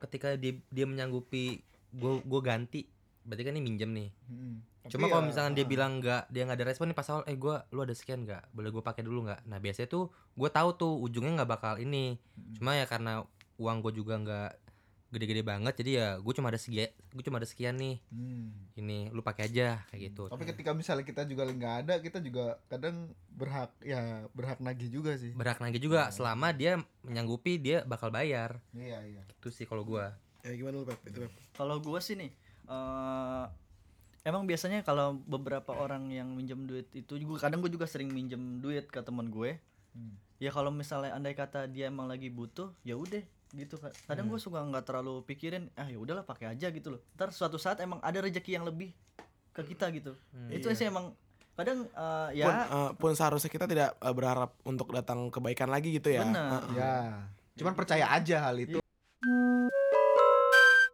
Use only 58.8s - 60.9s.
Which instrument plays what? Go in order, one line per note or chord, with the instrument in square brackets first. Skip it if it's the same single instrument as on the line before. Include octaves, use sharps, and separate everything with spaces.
[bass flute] B3 [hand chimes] G6
[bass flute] C#5
[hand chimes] A4 D5 B5
B4 C6 E6
[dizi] G6